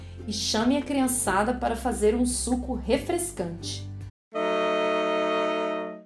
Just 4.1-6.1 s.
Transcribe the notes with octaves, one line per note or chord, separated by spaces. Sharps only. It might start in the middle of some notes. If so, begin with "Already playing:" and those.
F#3 A3 D#4 D#5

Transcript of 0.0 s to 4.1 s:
e chame a criançada para fazer um suco refrescante.